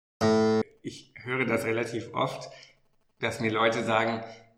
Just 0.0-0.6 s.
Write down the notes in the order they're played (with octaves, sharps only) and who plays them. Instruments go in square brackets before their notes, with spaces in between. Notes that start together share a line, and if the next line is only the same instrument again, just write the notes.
[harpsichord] A2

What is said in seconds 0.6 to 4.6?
ich höre das relativ oft, dass mir Leute sagen,